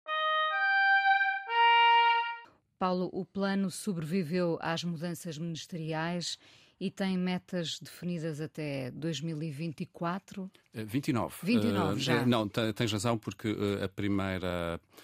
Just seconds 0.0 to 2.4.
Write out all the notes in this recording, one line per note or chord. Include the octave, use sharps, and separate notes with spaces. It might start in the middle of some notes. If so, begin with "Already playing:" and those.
D#5
G5
A#4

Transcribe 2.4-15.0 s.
Paulo, o plano sobreviveu às mudanças ministeriais e tem metas definidas até 2024? 29. 29 uh, já. Não, tens razão, porque uh, a primeira,